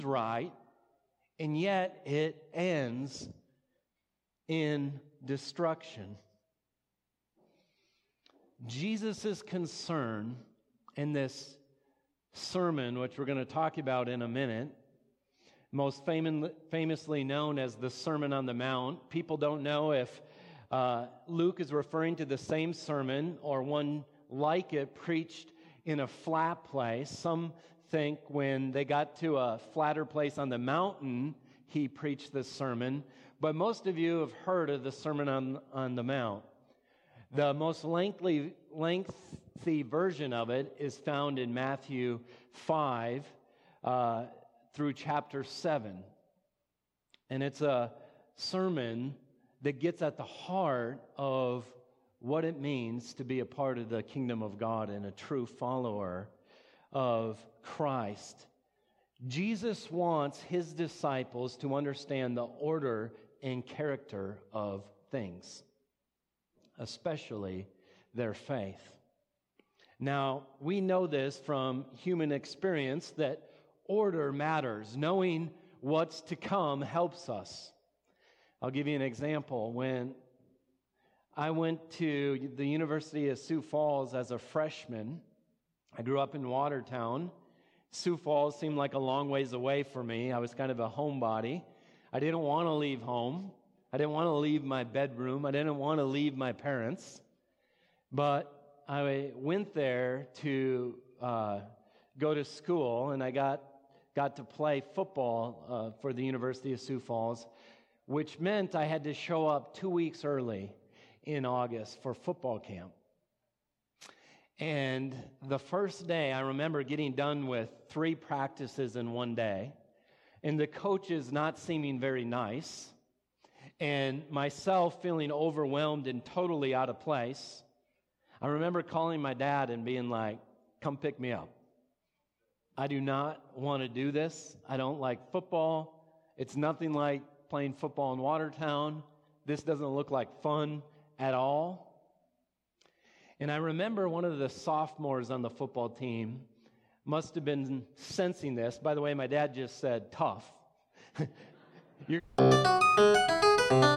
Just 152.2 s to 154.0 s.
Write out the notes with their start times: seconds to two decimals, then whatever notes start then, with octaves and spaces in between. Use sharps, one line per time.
152.39 C2
152.52 D5
152.65 F#4
152.81 D#6
152.97 G#3
153.15 F#5
153.29 E4
153.42 G#4
153.58 B4
153.71 C3
153.82 D4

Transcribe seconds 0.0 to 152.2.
right. And yet it ends in destruction. Jesus' concern in this sermon, which we're going to talk about in a minute, most famously known as the Sermon on the Mount. People don't know if uh, Luke is referring to the same sermon or one like it preached in a flat place. Some think when they got to a flatter place on the mountain, he preached this sermon. But most of you have heard of the Sermon on, on the Mount. The most lengthy, lengthy version of it is found in Matthew 5, uh, through chapter 7. And it's a sermon that gets at the heart of what it means to be a part of the kingdom of God and a true follower of Christ. Jesus wants his disciples to understand the order and character of things, especially their faith. Now, we know this from human experience that order matters. Knowing what's to come helps us. I'll give you an example. When I went to the University of Sioux Falls as a freshman, I grew up in Watertown. Sioux Falls seemed like a long ways away for me. I was kind of a homebody. I didn't want to leave home. I didn't want to leave my bedroom. I didn't want to leave my parents. But I went there to uh, go to school, and I got got to play football uh, for the University of Sioux Falls, which meant I had to show up two weeks early in August for football camp. And the first day, I remember getting done with three practices in one day, and the coaches not seeming very nice, and myself feeling overwhelmed and totally out of place. I remember calling my dad and being like, come pick me up. I do not want to do this. I don't like football. It's nothing like playing football in Watertown. This doesn't look like fun at all. And I remember one of the sophomores on the football team must have been sensing this. By the way, my dad just said, tough. You're